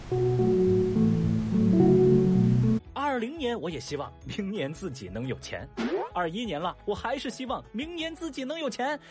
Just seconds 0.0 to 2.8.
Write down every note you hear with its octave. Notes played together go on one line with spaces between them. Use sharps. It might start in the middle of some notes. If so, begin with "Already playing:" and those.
B2 F#4
F#3 A3 F#4
A2
E3 A3
A2
F#3 A3
E4
C#3 F#4
F#3 A3
B2
A3